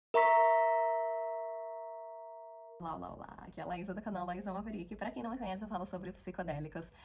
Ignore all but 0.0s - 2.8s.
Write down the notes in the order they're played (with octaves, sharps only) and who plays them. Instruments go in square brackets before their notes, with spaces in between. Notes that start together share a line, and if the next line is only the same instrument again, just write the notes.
[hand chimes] A#4 E5 A#5 C#6 B6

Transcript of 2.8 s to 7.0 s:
olá, olá, olá. Aqui é a Laísa do canal Laísa Maverick. Pra quem não me conhece, eu falo sobre psicodélicos.